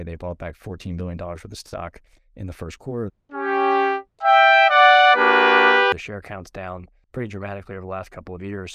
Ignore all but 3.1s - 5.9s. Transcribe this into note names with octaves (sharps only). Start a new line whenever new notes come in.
C#4 G4
E5 G5
D5 F#5
A#3 D4 F#4 G4 B4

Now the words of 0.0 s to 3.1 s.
They bought back $14 billion worth of stock in the first quarter.